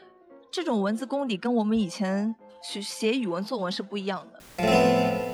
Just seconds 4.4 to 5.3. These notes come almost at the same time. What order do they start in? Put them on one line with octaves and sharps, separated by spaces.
F3 A2 C4 B3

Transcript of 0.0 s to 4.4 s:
这种文字功底跟我们以前去写语文作文是不一样的。